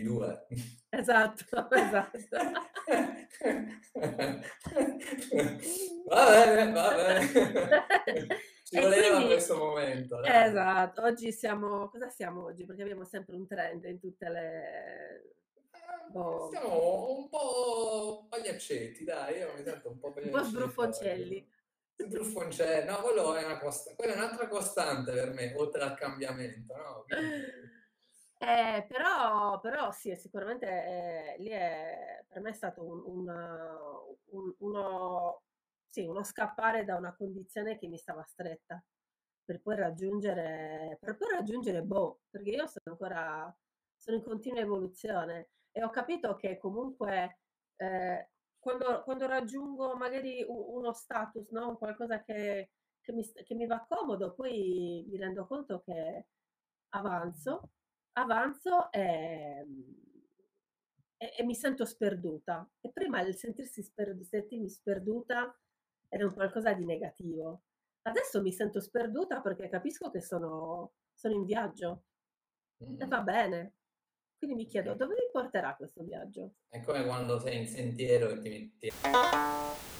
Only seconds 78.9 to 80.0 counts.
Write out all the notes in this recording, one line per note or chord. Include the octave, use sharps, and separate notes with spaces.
C#3
B3
F4
D3